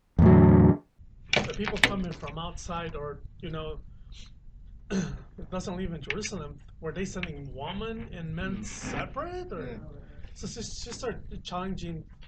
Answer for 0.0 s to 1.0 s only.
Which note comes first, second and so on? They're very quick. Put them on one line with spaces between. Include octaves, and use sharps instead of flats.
E2 A2 F#3 D3